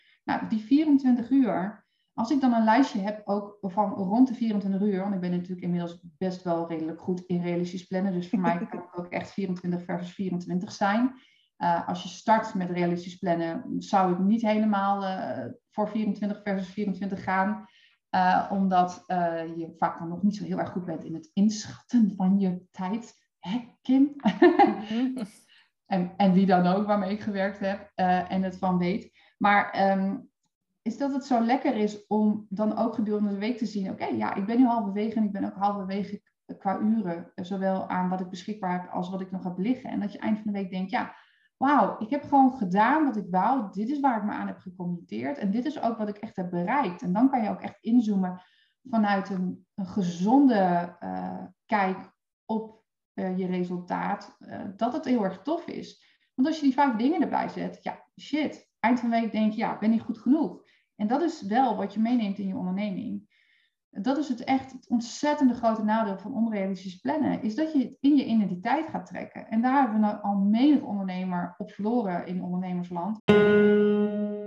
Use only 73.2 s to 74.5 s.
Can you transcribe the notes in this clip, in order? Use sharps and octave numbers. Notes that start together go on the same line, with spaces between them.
G#3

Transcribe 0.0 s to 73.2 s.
Nou, die 24 uur, als ik dan een lijstje heb ook van rond de 24 uur, want ik ben natuurlijk inmiddels best wel redelijk goed in realistisch plannen, dus voor mij kan het ook echt 24 versus 24 zijn. Uh, als je start met realistisch plannen, zou ik niet helemaal uh, voor 24 versus 24 gaan. Uh, omdat je vaak dan nog niet zo heel erg goed bent in het inschatten van je tijd. Hè, Kim? Mhm. en, en wie dan ook waarmee ik gewerkt heb en het van weet. Maar um, is dat het zo lekker is om dan ook gedurende de week te zien: oké, ja, ik ben nu halverwege en ik ben ook halverwege qua uren. Zowel aan wat ik beschikbaar heb als wat ik nog heb liggen. En dat je eind van de week denkt: ja, wauw, ik heb gewoon gedaan wat ik wou. Dit is waar ik me aan heb gecommitteerd. En dit is ook wat ik echt heb bereikt. En dan kan je ook echt inzoomen vanuit een, gezonde uh, kijk op je resultaat. Dat het heel erg tof is. Want als je die vijf dingen erbij zet, ja, shit. Eind van de week denk je, ja, ben ik goed genoeg? En dat is wel wat je meeneemt in je onderneming dat is het echt het ontzettende grote nadeel van onrealistisch plannen, is dat je het in je identiteit gaat trekken. En daar hebben we nou al menig ondernemer op verloren in ondernemersland.